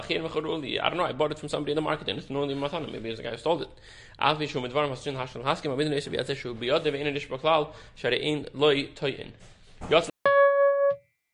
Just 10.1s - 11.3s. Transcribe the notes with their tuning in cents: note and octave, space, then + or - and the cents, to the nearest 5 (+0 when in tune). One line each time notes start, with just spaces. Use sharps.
C#5 +20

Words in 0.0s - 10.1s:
gehen wir geroli i don't know i bought it from somebody in the market and it's only my son maybe the guy stole it als wir schon mit warm was drin hast schon hast gemacht wenn du wie als shoy bi od in der